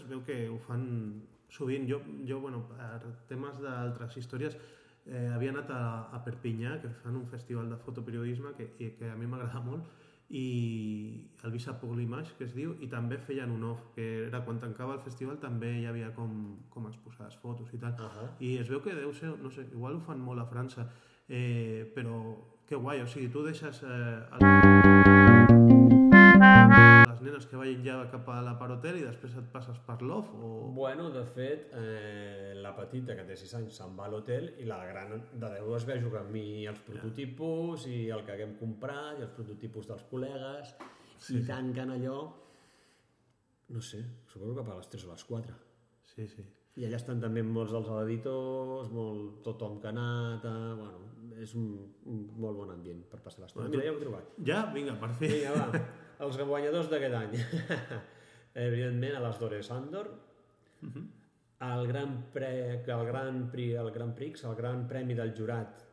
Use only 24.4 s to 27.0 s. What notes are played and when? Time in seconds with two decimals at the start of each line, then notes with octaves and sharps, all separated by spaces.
24.41 G2 C#4
24.63 G2
24.84 G2
25.05 G2
25.27 A#2
25.49 A#2
25.70 C4
25.91 C4
26.12 G3 F4
26.34 G3
26.41 C4
26.55 A#2
26.70 C#4
26.77 A#2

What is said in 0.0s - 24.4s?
veu que ho fan sovint. Jo, jo bueno, per temes d'altres històries, eh, havia anat a, a Perpinyà, que fan un festival de fotoperiodisme que, que a mi m'agrada molt, i el Visa pour l'Image, que es diu, i també feien un off, que era quan tancava el festival també hi havia com, com exposades fotos i tal. Uh -huh. I es veu que deu ser, no sé, igual ho fan molt a França, eh, però que guai, o sigui, tu deixes eh, a